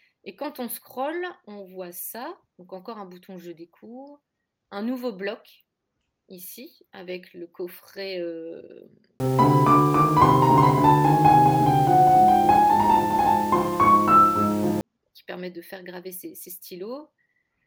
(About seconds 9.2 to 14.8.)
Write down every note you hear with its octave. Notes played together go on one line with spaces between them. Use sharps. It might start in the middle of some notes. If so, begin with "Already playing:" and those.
Already playing: C3
D2 B5
D2 D6
D#3 D6
B5
C3 C6
A#5
D2
C6
B5
D2
A5
D#3 G#5
G#5
C3
G#5
D2
G5
F3 F#5
F#5
G#2
G5
F3
G#5
G#2 A5
A#5
A5
F3
A5
G#5
G#2 A5
F3 C6
G#2 C#6
F3 E6
G#2
F3